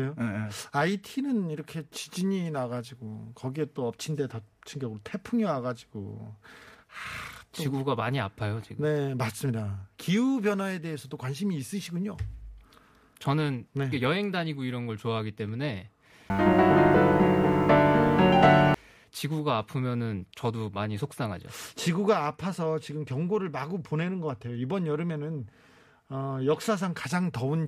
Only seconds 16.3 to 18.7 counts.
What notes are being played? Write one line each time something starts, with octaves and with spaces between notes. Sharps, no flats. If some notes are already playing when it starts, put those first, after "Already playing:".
Already playing: G2
D#4 F4
F#3
E4 F#4
D3
D#4 F4
F#3 A4 B4
F#3
D3
D3 D5 E5
A#3
F#3
G5
D3 E5 F#5